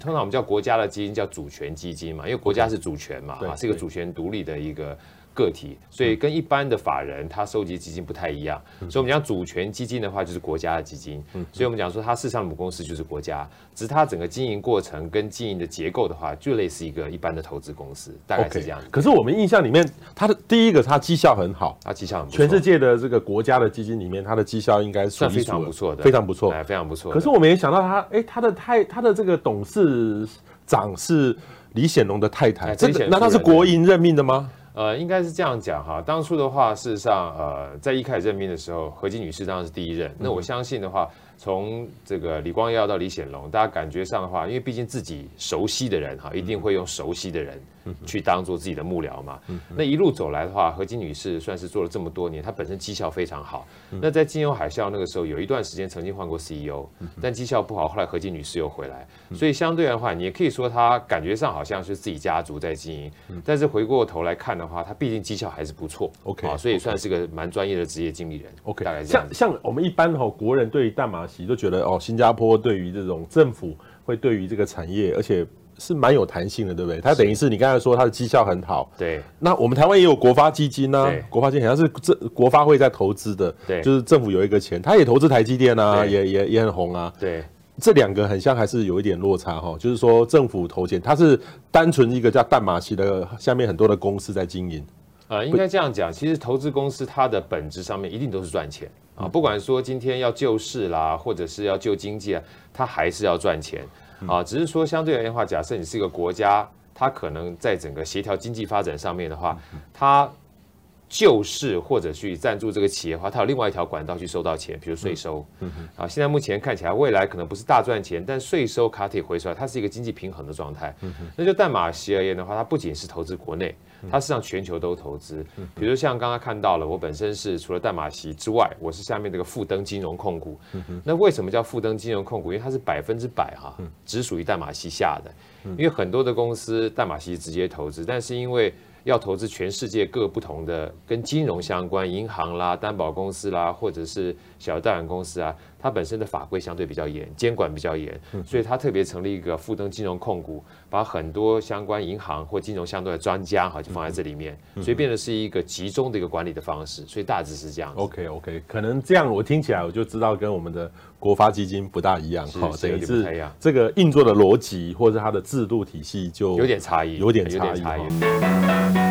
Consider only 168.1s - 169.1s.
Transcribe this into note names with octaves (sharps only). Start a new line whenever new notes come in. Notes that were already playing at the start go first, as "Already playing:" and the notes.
Already playing: E2 E3
A4 C#5
F#2 F#3 B4 E5
C#5
B4 E5
F#4 B4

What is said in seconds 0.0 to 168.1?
通常我们叫国家的基金叫主权基金嘛，因为国家是主权嘛，啊，是一个主权独立的一个。个体，所以跟一般的法人他收集基金不太一样，所以我们讲主权基金的话就是国家的基金，所以我们讲说它事实上母公司就是国家，只是它整个经营过程跟经营的结构的话，就类似一个一般的投资公司，大概是这样。可是我们印象里面，它的第一个它绩效很好，它绩效很全世界的这个国家的基金里面，它的绩效应该算非常不错的，非常不错，非常不错。可是我们也想到他，哎，他的太他的这个董事长是李显龙的太太，这个难道是国营任命的吗？呃，应该是这样讲哈。当初的话，事实上，呃，在一开始任命的时候，何金女士当然是第一任。那我相信的话，从这个李光耀到李显龙，大家感觉上的话，因为毕竟自己熟悉的人哈，一定会用熟悉的人去当做自己的幕僚嘛。那一路走来的话，何基女士算是做了这么多年，她本身绩效非常好。那在金融海啸那个时候，有一段时间曾经换过 CEO，但绩效不好，后来何基女士又回来，所以相对的话，你也可以说她感觉上好像是自己家族在经营，但是回过头来看的话，她毕竟绩效还是不错，OK 啊，所以算是个蛮专业的职业经理人，OK，大概这样。像像我们一般哈，国人对于淡马锡都觉得哦，新加坡对于这种政府会对于这个产业，而且是蛮有弹性的，对不对？它等于是你刚才说它的绩效很好，对。那我们台湾也有国发基金呢，国发基金好像是这国发会在投资的，对，就是政府有一个钱，他也投资台积电啊，也也也很红啊，对。这两个很像，还是有一点落差哈。就是说，政府投钱，它是单纯一个叫淡马锡的下面很多的公司在经营。呃，应该这样讲，其实投资公司它的本质上面一定都是赚钱啊。不管说今天要救市啦，或者是要救经济啊，它还是要赚钱啊。只是说相对而言的话，假设你是一个国家，它可能在整个协调经济发展上面的话，它。救市或者去赞助这个企业的话，它有另外一条管道去收到钱，比如税收。啊，现在目前看起来，未来可能不是大赚钱，但税收卡体回出来，它是一个经济平衡的状态。嗯、那就淡马锡而言的话，它不仅是投资国内，它实际上全球都投资。比如像刚刚看到了，我本身是除了淡马锡之外，我是下面这个富登金融控股。那为什么叫富登金融控股？因为它是百分之百哈，只属于淡马锡下的。因为很多的公司淡马锡直接投资，但是因为要投资全世界各不同的跟金融相关，银行啦、担保公司啦，或者是小贷款公司啊，它本身的法规相对比较严，监管比较严，所以它特别成立一个富登金融控股，把很多相关银行或金融相关的专家哈就放在这里面，所以变得是一个集中的一个管理的方式，所以大致是这样。OK OK，可能这样我听起来我就知道跟我们的 国发基金不大一样，哈，等于是这个运作的逻辑或者它的制度体系就有点差异，有点差异。